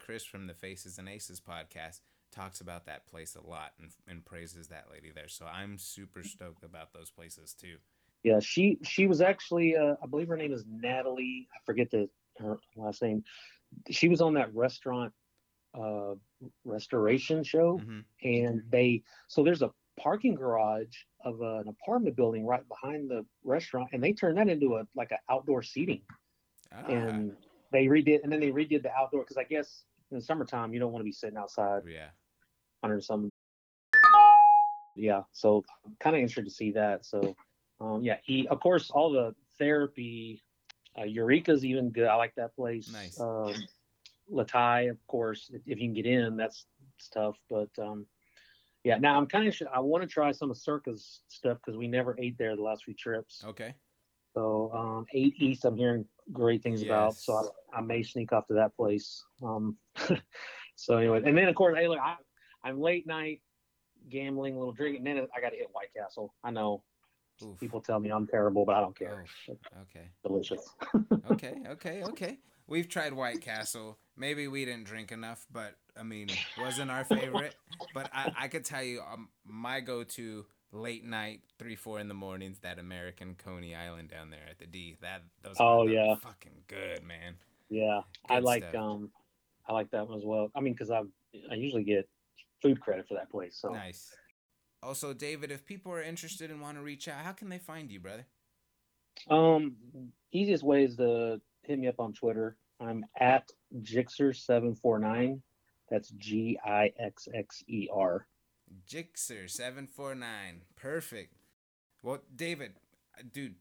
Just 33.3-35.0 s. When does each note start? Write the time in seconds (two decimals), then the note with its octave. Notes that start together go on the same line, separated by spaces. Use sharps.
33.93 A6
34.04 D#6
34.14 G#5